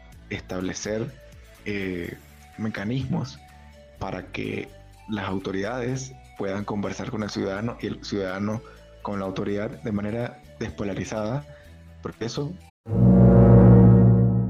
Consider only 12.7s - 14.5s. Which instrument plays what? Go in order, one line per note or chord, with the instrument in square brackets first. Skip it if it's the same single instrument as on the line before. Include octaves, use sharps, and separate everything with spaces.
[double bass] B1 A#2